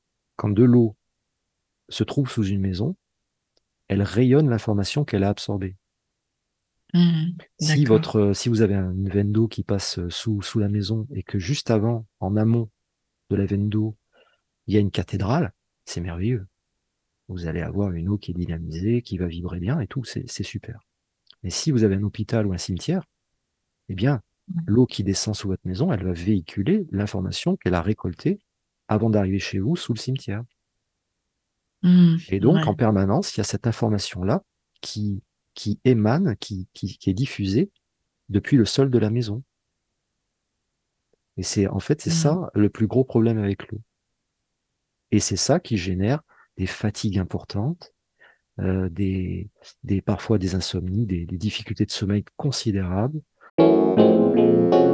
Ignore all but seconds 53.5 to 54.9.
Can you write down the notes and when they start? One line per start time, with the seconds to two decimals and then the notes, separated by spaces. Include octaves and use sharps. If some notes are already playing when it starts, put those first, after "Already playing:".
53.58 F#2 E3 A3 C#4
53.96 F#2 A2 F3 G#3 C4
54.16 E2
54.34 F2 A#2 F3 G#3
54.72 C3 F3 G#3 C#4 F#4